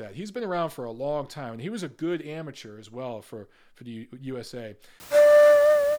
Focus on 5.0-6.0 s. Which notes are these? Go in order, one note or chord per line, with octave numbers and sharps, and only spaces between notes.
D5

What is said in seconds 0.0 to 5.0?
that. He's been around for a long time, and he was a good amateur as well for for the USA.